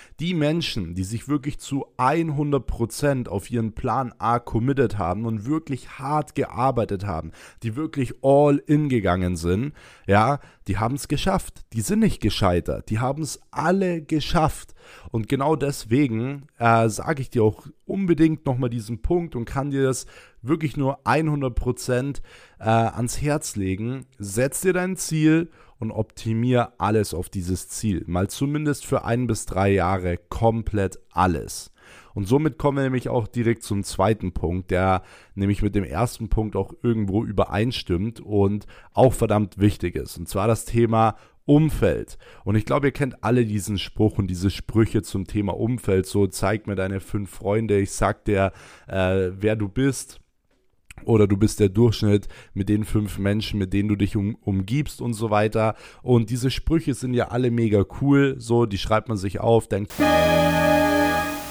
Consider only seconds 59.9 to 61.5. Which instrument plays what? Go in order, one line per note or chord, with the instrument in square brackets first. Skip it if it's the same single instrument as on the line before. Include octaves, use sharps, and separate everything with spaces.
[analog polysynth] E2 D4 D#5 G#5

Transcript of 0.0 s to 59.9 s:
Die Menschen, die sich wirklich zu 100% auf ihren Plan A committed haben und wirklich hart gearbeitet haben, die wirklich all in gegangen sind, ja, die haben es geschafft. Die sind nicht gescheitert. Die haben es alle geschafft. Und genau deswegen äh, sage ich dir auch unbedingt nochmal diesen Punkt und kann dir das wirklich nur 100% äh, ans Herz legen. Setz dir dein Ziel und optimier alles auf dieses Ziel. Mal zumindest für ein bis drei Jahre komplett alles. Und somit kommen wir nämlich auch direkt zum zweiten Punkt, der nämlich mit dem ersten Punkt auch irgendwo übereinstimmt und auch verdammt wichtig ist. Und zwar das Thema Umfeld. Und ich glaube, ihr kennt alle diesen Spruch und diese Sprüche zum Thema Umfeld. So, zeig mir deine fünf Freunde, ich sag dir, äh, wer du bist oder du bist der Durchschnitt mit den fünf Menschen, mit denen du dich um, umgibst und so weiter. Und diese Sprüche sind ja alle mega cool, so, die schreibt man sich auf, denkt